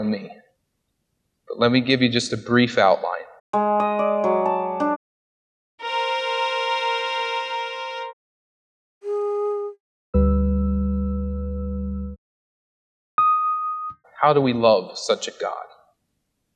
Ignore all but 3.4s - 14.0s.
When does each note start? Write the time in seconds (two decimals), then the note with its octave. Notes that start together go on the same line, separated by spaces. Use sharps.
3.53 G#3
3.80 D#5
3.99 D5
4.24 F#3
4.45 A5
4.80 D4
5.83 A#4 C5
9.03 G#4
10.14 D2 G3 B4 E6
13.18 D#6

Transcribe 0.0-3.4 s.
of me. But let me give you just a brief outline.